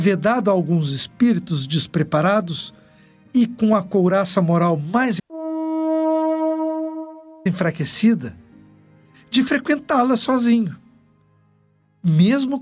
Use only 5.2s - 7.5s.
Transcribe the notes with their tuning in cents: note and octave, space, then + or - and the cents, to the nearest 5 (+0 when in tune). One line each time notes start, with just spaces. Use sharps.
D#4 +35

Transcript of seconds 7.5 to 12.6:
enfraquecida de frequentá-la sozinho, mesmo